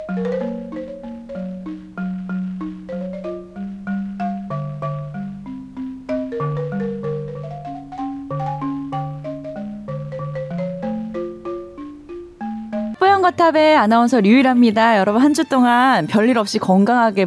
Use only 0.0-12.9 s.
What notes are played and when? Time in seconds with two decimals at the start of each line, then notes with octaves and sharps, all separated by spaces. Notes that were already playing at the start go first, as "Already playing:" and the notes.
Already playing: D#5
0.09 F#3
0.17 A#4
0.25 B4
0.32 C5
0.40 A#3 C#5
0.72 D#4 C5
0.88 C#5
1.03 A#3
1.29 C#5
1.35 F#3 D5
1.66 D#4
1.98 F#3
2.29 F#3
2.61 D#4
2.89 F#3 C5
3.01 C#5
3.13 D5
3.24 F4 D#5
3.56 G3
3.87 G3
4.20 G3 F5
4.50 D3 E5
4.82 D3 E5
5.14 G3
5.46 C4
5.77 C4
6.09 C4 D#5
6.32 A#4
6.40 D3
6.57 B4
6.72 G3
6.80 A#4
7.03 D3 A#4
7.28 B4
7.35 D3
7.43 E5
7.51 F5
7.65 C#4 F5
7.75 F#5
7.92 F#5
7.98 C#4 G5
8.31 D3
8.40 G5
8.46 G#5
8.62 C#4
8.93 D3 G5
9.24 C#4 D#5
9.44 D#5
9.56 G#3 D5
9.88 D3 C5
10.12 C5
10.19 D3
10.35 C5
10.51 F3
10.58 C#5
10.83 A3 C5
11.14 F4 C5
11.45 F4 C#5
11.78 D4
12.09 F4
12.41 A3
12.73 A3 D#5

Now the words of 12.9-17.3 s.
뽀얀거탑의 아나운서 류일합니다. 여러분 한주 동안 별일 없이 건강하게